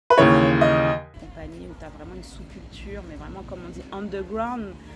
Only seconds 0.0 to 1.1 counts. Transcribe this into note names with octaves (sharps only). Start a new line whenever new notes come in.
B4
D#2 C#3 E3 C#5
D#5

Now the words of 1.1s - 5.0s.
compagnie où tu as vraiment une sous-culture, mais vraiment comme on dit underground,